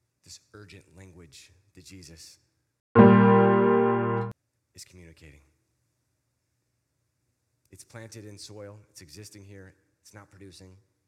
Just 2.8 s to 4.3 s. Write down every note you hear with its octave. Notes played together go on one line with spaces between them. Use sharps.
A#2 G3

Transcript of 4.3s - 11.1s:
is communicating. It's planted in soil, it's existing here, it's not producing,